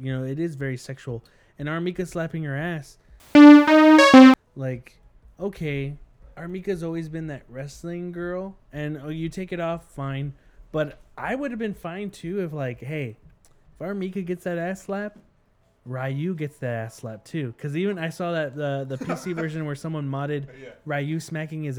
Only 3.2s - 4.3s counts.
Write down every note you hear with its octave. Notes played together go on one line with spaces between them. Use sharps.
D4
D#4
C#5
C4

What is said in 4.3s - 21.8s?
like, okay, R. Mika's always been that wrestling girl, and oh, you take it off, fine. But I would have been fine too if, like, hey, if R. Mika gets that ass slap, Ryu gets that ass slap too. Because even I saw that the the PC version where someone modded Ryu smacking his